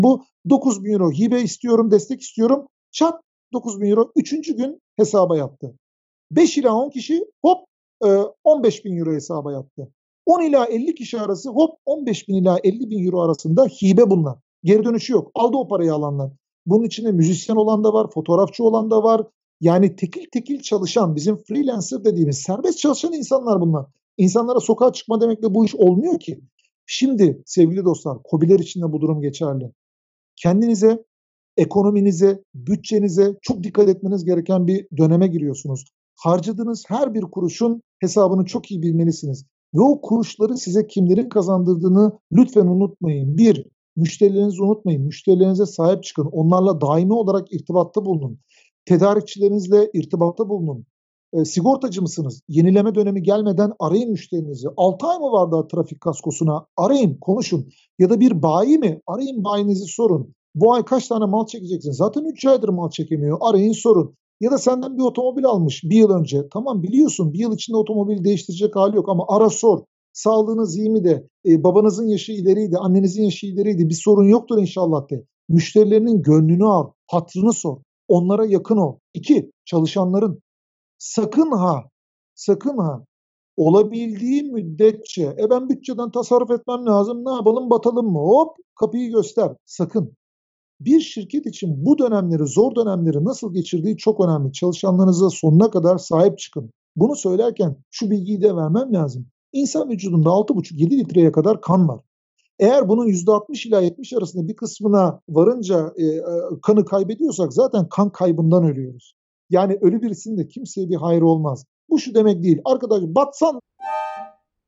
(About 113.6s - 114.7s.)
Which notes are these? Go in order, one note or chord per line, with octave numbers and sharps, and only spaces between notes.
D#5 G5 A5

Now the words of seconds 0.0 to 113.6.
bu. 9 bin euro hibe istiyorum, destek istiyorum. Çat 9 bin euro. Üçüncü gün hesaba yattı. 5 ila 10 kişi hop 15 bin euro hesaba yattı. 10 ila 50 kişi arası hop 15 bin ila 50 bin euro arasında hibe bunlar. Geri dönüşü yok. Aldı o parayı alanlar. Bunun içinde müzisyen olan da var, fotoğrafçı olan da var. Yani tekil tekil çalışan, bizim freelancer dediğimiz serbest çalışan insanlar bunlar. İnsanlara sokağa çıkma demekle bu iş olmuyor ki. Şimdi sevgili dostlar, COBİ'ler için de bu durum geçerli. Kendinize, ekonominize, bütçenize çok dikkat etmeniz gereken bir döneme giriyorsunuz. Harcadığınız her bir kuruşun hesabını çok iyi bilmelisiniz. Ve o kuruşları size kimlerin kazandırdığını lütfen unutmayın. Bir, müşterilerinizi unutmayın. Müşterilerinize sahip çıkın. Onlarla daimi olarak irtibatta bulunun. Tedarikçilerinizle irtibatta bulunun. E, sigortacı mısınız? Yenileme dönemi gelmeden arayın müşterinizi. 6 ay mı var daha trafik kaskosuna? Arayın, konuşun. Ya da bir bayi mi? Arayın bayinizi sorun. Bu ay kaç tane mal çekeceksin? Zaten 3 aydır mal çekemiyor. Arayın sorun. Ya da senden bir otomobil almış bir yıl önce. Tamam biliyorsun bir yıl içinde otomobil değiştirecek hali yok ama ara sor. Sağlığınız iyi mi de, e, babanızın yaşı ileriydi, annenizin yaşı ileriydi, bir sorun yoktur inşallah de. Müşterilerinin gönlünü al, hatrını sor, onlara yakın ol. İki, çalışanların sakın ha, sakın ha olabildiği müddetçe e ben bütçeden tasarruf etmem lazım ne yapalım batalım mı hop kapıyı göster sakın bir şirket için bu dönemleri, zor dönemleri nasıl geçirdiği çok önemli. Çalışanlarınıza sonuna kadar sahip çıkın. Bunu söylerken şu bilgiyi de vermem lazım. İnsan vücudunda 6,5-7 litreye kadar kan var. Eğer bunun %60 ila 70 arasında bir kısmına varınca e, e, kanı kaybediyorsak zaten kan kaybından ölüyoruz. Yani ölü birisinin de kimseye bir hayır olmaz. Bu şu demek değil. Arkadaş batsan